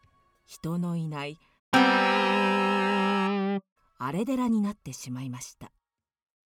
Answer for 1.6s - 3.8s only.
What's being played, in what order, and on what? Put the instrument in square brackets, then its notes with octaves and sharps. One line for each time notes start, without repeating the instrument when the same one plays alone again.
[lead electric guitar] G3 [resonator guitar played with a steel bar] B3 C4 [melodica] G#5 A#5 E6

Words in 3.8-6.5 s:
荒れ寺になってしまいました。